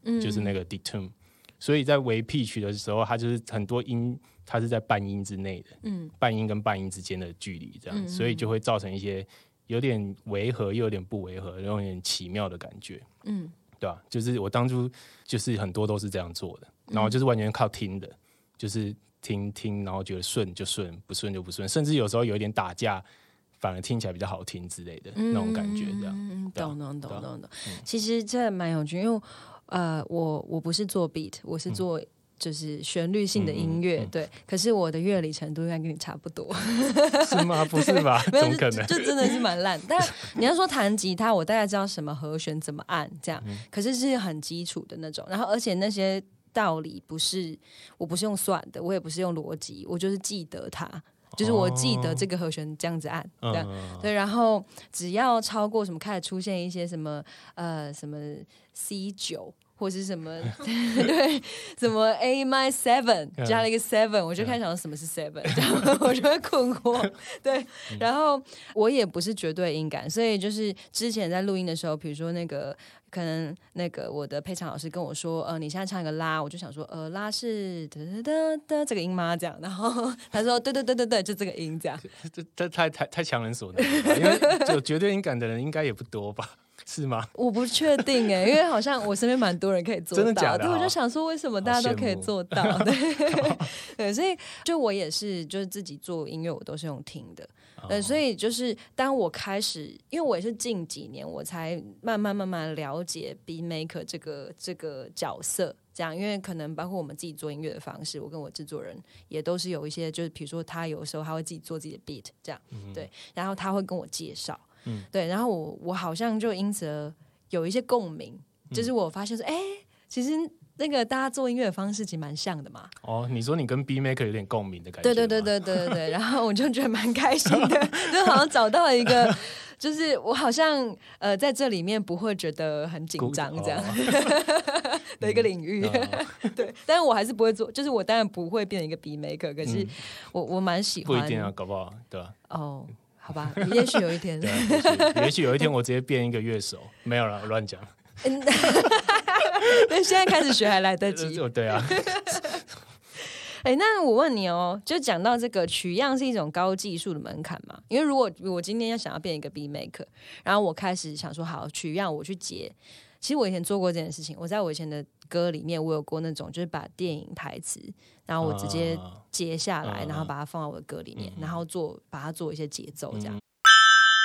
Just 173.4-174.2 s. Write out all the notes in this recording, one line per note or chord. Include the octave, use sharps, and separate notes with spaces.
E6 G6 A6 G7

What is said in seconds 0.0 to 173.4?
就是那个 detune。所以在微 pitch 的时候，它就是很多音，它是在半音之内的，嗯半音跟半音之间的距离，这样，所以就会造成一些 有点违和又有点不违和，有点奇妙的感觉。嗯对吧、就是我当初就是很多都是这样做的，然后就是完全靠听的，就是听听，然后觉得顺就顺，不顺就不顺，甚至有时候有一点打架，反而听起来比较好听之类的、那种感觉，这样。嗯，懂懂懂。其实这蛮有趣，因为 呃，我我不是做 beat，我是做。就是旋律性的音乐，嗯嗯嗯对，可是我的乐理程度应该跟你差不多，是吗？不是吧？没有？就就真的是蛮烂。但你要说弹吉他，我大概知道什么和弦怎么按，这样，嗯可是是很基础的那种。然后，而且那些道理不是，我不是用算的，我也不是用逻辑，我就是记得它，就是我记得这个和弦这样子按，这样。嗯，对，然后只要超过什么开始出现一些什么呃什么 C 九或是什么 对 什么 A my seven 嗯加了一个 seven，我就开始想什么是 seven， 然后我就会困惑。对，然后我也不是绝对音感，所以就是之前在录音的时候，比如说那个可能那个我的配唱老师跟我说，呃，你现在唱一个拉，我就想说，呃，拉是哒哒哒哒这个音吗？这样，然后他说，对对对对对，就这个音这样。这这太太太强人所难了，因为有绝对音感的人应该也不多吧？是吗？我不确定哎，因为好像我身边蛮多人可以做到，真的假的对，我哦就想说，为什么大家都可以做到？对，对，所以就我也是，就是自己做音乐，我都是用听的。哦对，所以就是当我开始，因为我也是近几年我才慢慢慢慢了解 B maker 这个这个角色。这样，因为可能包括我们自己做音乐的方式，我跟我制作人 也都是有一些，就是比如说他有时候他会自己做自己的 beat，这样，对，然后他会跟我介绍，嗯。对，然后我我好像就因此而有一些共鸣，就是我发现说，哎、其实 那个大家做音乐的方式其实蛮像的嘛，哦，你说你跟 B Maker 有点共鸣的感觉，对对对，对对对对，然后我就觉得蛮开心的，就好像找到了一个，就是我好像呃在这里面不会觉得很紧张这样的一个领域，哦 对，但是我还是不会做，就是我当然不会变成一个 B maker，可是 我我蛮喜欢，不一定啊，搞不好对吧？哦，好吧，也许有一天对，啊，也许有一天我直接变一个乐手， 没有了，乱讲。但现在开始学还来得及。呃 对啊，哎、那我问你哦，就讲到这个取样是一种高技术的门槛嘛？因为如果我今天要想要变一个 B maker，然后我开始想说好取样，我去截。其实我以前做过这件事情，我在我以前的歌里面，我有过那种就是把电影台词，然后我直接啊截下来，嗯然后把它放到我的歌里面，然后做把它做一些节奏，这样。